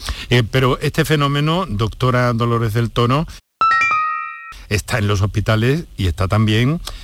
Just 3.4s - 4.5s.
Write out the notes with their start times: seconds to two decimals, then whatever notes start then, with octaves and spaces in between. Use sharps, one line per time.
3.61 E6
3.71 A#6
3.81 D7
3.91 D#6